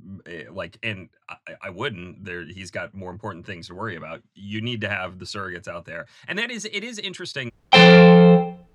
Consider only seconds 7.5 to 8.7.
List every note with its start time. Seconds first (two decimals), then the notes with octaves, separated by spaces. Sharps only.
7.73 F3 A4 C5 G5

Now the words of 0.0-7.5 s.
eh, like, and I, I wouldn't. There, he's got more important things to worry about. You need to have the surrogates out there, and that is it is interesting.